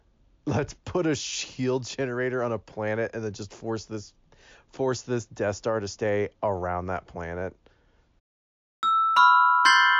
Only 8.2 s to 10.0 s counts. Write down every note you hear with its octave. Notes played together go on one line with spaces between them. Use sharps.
E6
B5 C#6 E6 F6
C6 G6 A6 C7 F#7 G7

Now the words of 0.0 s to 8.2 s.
let's put a shield generator on a planet and then just force this force this Death Star to stay around that planet.